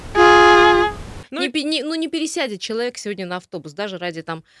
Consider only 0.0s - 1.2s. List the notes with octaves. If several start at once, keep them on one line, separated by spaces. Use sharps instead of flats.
F4 G#4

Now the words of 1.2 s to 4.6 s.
Ну не, не- ну, не пересядет человек сегодня на автобус, даже ради там